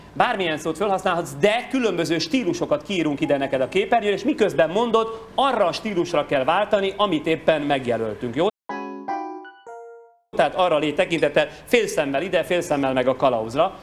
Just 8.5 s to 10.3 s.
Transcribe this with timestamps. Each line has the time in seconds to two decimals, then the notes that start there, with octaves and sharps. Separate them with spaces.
8.69 G#3 C#4 F#4 G#5 B5
9.08 D#4 F4 F#4 G5 B5
9.45 F#6
9.67 A#4 F5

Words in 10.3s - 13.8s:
Tehát arra lé tekintettel félszemmel ide, félszemmel meg a kalauzra.